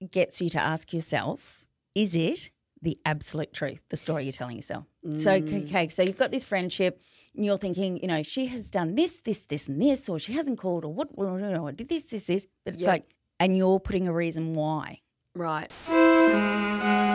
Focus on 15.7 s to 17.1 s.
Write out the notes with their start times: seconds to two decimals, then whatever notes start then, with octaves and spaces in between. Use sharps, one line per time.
15.88 E4 C5
16.30 G#3
16.80 G#3 F#5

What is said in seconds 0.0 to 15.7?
gets you to ask yourself is it the absolute truth the story you're telling yourself so Mm. okay so you've got this friendship and you're thinking you know she has done this this this and this or she hasn't called or what or did this this this but it's Yeah. like and you're putting a reason why Right.